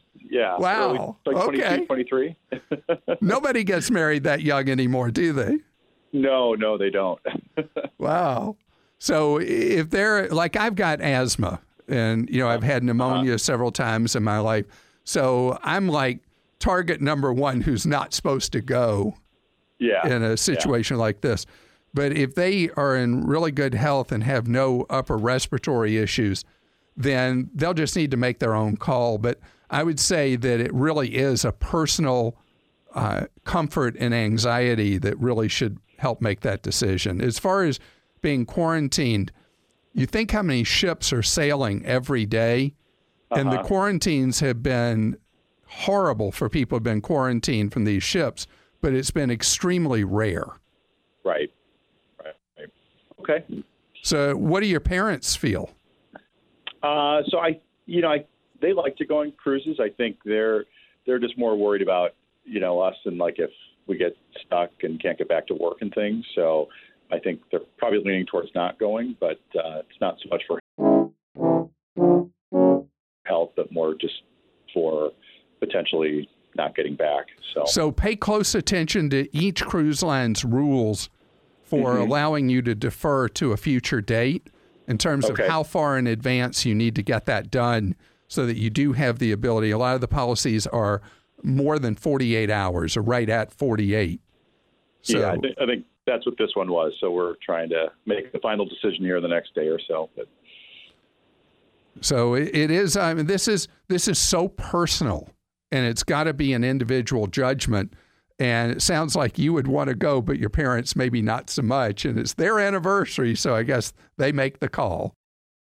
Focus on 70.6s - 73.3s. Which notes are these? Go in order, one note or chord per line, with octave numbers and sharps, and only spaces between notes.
D#3 G#3 C#4 E4
D2 C3 E3
F#2 D3 F3
D2 C#3 F#3 A#3 C#4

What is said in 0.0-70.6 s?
Yeah. Wow. Early, like okay. 23. Nobody gets married that young anymore, do they? No, no, they don't. wow. So if they're like, I've got asthma and, you know, I've had pneumonia uh-huh. several times in my life. So I'm like target number one who's not supposed to go yeah. in a situation yeah. like this. But if they are in really good health and have no upper respiratory issues, then they'll just need to make their own call. But I would say that it really is a personal uh, comfort and anxiety that really should help make that decision. As far as being quarantined, you think how many ships are sailing every day, uh-huh. and the uh-huh. quarantines have been horrible for people who've been quarantined from these ships, but it's been extremely rare. Right. Right. right. Okay. So, what do your parents feel? Uh, so I, you know, I they like to go on cruises. I think they're they're just more worried about you know us and like if we get stuck and can't get back to work and things. So I think they're probably leaning towards not going, but uh, it's not so much for